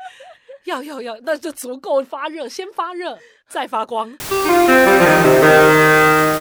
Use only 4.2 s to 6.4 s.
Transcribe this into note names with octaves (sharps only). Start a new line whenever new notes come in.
G4
D#4
F4
C4
G3
F3
D#3
C3
D#3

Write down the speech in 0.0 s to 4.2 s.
要要要，那就足够发热，先发热再发光。